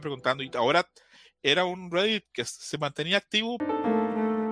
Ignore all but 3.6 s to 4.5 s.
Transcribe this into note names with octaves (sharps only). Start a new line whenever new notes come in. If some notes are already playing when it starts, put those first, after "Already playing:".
Already playing: C4 D4 D#4
A4
A3 A#3
A3